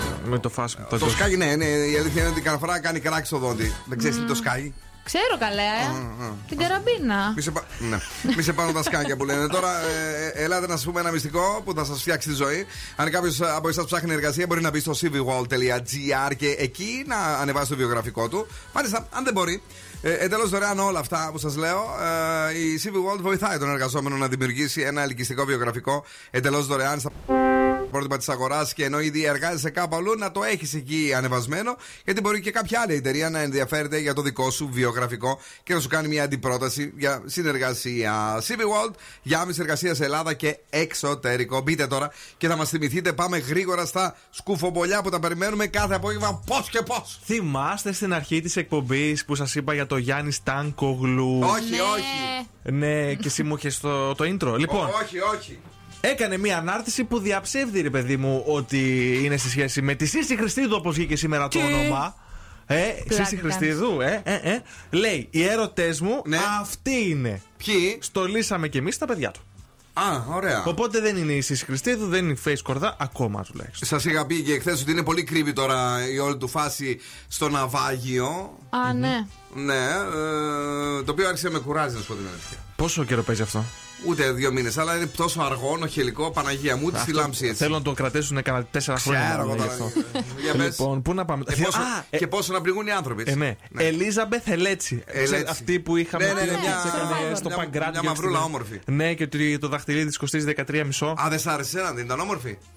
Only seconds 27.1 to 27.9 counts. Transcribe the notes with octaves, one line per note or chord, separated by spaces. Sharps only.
C4 G4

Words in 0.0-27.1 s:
με το φάσο. Το σκάκι, ναι, ναι, η αλήθεια είναι ότι κάθε φορά κάνει κράκι στο δόντι. Δεν ξέρεις τι είναι το σκάκι. Ξέρω καλέ, ε. Την καραμπίνα. Μη σε, πα... ναι. Μη σε πάνω τα σκάκια που λένε. Τώρα, ε, ε, ελάτε να σας πούμε ένα μυστικό που θα σας φτιάξει τη ζωή. Αν κάποιος από εσάς ψάχνει εργασία, μπορεί να μπει στο cvwall.gr και εκεί να ανεβάσει το βιογραφικό του. Μάλιστα, αν δεν μπορεί, ε, Εντελώς δωρεάν όλα αυτά που σας λέω. Ε, η CV World βοηθάει τον εργαζόμενο να δημιουργήσει ένα ελκυστικό βιογραφικό εντελώς δωρεάν στα